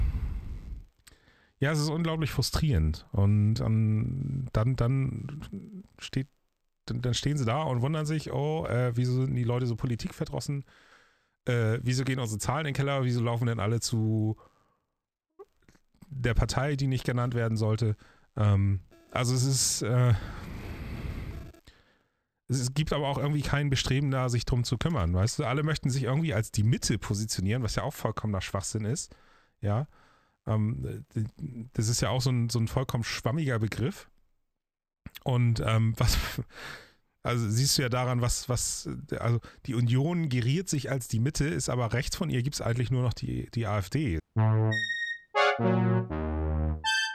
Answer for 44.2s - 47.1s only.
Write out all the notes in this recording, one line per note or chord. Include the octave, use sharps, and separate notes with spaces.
A2
A#6
G#4 C#5 D5 F5 F#5
A#2 F#3
D#2
A5 G6